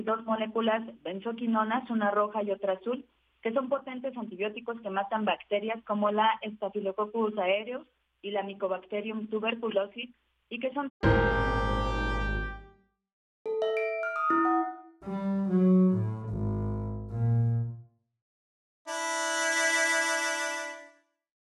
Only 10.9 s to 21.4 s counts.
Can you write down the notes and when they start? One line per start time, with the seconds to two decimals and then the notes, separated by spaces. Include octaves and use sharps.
11.03 D#1 G#1 D2 A2 G4 A#4 C5
13.46 A4
13.62 E5
13.77 D7
14.03 F6
14.16 D#6
14.30 E4
14.45 F#5
15.04 G3
15.50 F#3
15.94 A2
16.29 G#1
17.10 A#2
18.88 D4 E4